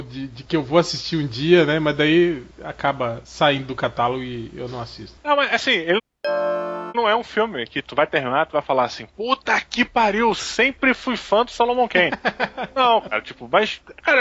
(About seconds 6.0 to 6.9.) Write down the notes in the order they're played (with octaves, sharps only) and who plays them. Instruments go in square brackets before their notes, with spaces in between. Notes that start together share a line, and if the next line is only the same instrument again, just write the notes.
[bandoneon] F3 A3 D4 F4 A4 [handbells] D5